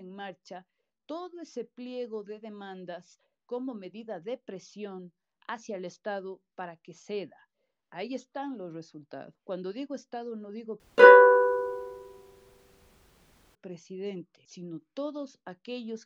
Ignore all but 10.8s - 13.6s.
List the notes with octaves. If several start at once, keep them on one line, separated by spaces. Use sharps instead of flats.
F#4 G4 B4 C#5